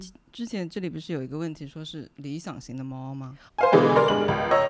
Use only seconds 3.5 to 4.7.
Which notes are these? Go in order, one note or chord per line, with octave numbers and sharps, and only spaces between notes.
C5 F5 G#5
B2 D3 E3 G3 G#3
A#4 D5 C6 F6
G2 G#3 F#7
C#2
C#5 D#5 A#5 E6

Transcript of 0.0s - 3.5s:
之前这里不是有一个问题，说是理想型的猫吗？